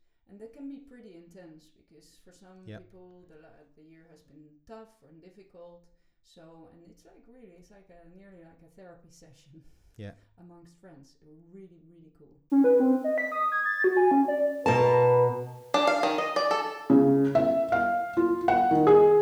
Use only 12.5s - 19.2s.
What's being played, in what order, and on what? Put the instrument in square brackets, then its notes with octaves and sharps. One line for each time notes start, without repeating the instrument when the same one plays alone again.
[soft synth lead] C#4
B4
C4
D#5
B6
D#6
G#6
A6
F#4
G#5
C#4
D5
[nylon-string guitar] B2 A#4 A5 [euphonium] B4
[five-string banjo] D4
F5
D#3
D#5
D5
A4
[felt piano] C#3
E5
F5
F4
F#5
D#3
G#4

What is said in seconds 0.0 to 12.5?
And that can be pretty intense because for some Yep. people the the year has been tough and difficult. So and it's like really it's like a nearly like a therapy session. Yeah. amongst friends. Really really cool.